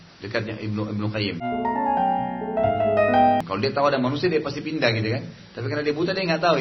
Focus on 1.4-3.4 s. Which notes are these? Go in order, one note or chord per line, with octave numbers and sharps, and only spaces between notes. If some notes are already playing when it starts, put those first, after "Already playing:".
Already playing: B2 F5
A3
A#5
C#4 A5
G#5
F#3 G5
B2
A3
E5
G#2 F5
E5
G#3
D#5
B3
G5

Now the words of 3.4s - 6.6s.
Kalau dia tahu ada manusia dia pasti pindah gitu kan. Tapi karena dia buta dia nggak tahu.